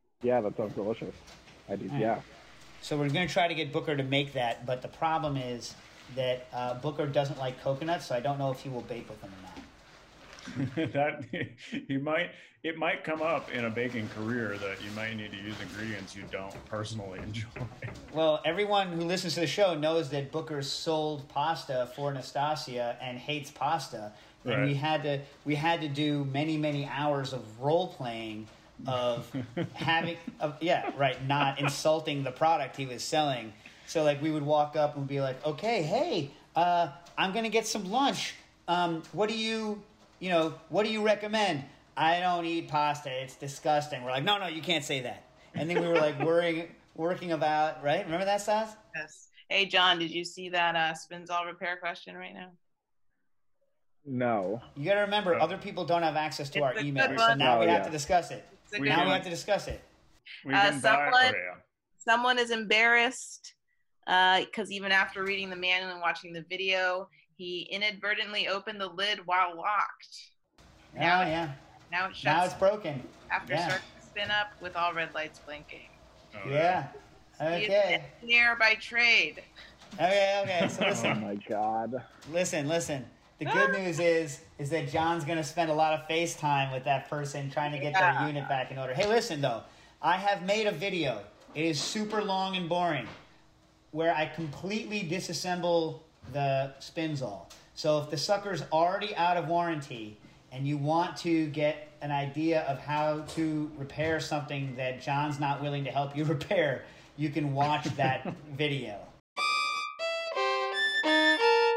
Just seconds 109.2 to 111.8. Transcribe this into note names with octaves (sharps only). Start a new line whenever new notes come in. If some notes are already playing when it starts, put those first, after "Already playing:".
D6 D#6
E5
G4 C5
A6
D#4 A6
A#4 A5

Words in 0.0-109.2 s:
Yeah, that sounds delicious. I do. Yeah. So we're going to try to get Booker to make that, but the problem is that uh, Booker doesn't like coconuts, so I don't know if he will bake with them or not. that you might it might come up in a baking career that you might need to use ingredients you don't personally enjoy. Well, everyone who listens to the show knows that Booker sold pasta for Nastasia and hates pasta, and Right. we had to we had to do many many hours of role playing of having of yeah right not insulting the product he was selling. So like we would walk up and be like, okay, hey, uh, I'm gonna get some lunch. Um, what do you you know what do you recommend? I don't eat pasta. It's disgusting. We're like, no, no, you can't say that. And then we were like worrying, working about right. Remember that, Stas? Yes. Hey, John, did you see that uh, Spinzall repair question right now? No. You got to remember, Oh. other people don't have access to It's our a email, so one. now we Oh, have to discuss it. We Now we one. have to discuss it. Uh, someone- oh. Someone is embarrassed because even after reading the manual and watching the video, he inadvertently opened the lid while locked. Oh yeah. Now it Now it's broken. after yeah. starting to spin up with all red lights blinking. Oh, Yeah. He is Okay. an engineer by trade. Okay. Okay. So Oh my god. listen, listen. The good ah. news is, is that John's going to spend a lot of FaceTime with that person trying to get their unit back in order. Hey, listen though, I have made a video. It is super long and boring, where I completely disassemble the Spinzall. So if the sucker's already out of warranty and you want to get an idea of how to repair something that John's not willing to help you repair, you can watch that video.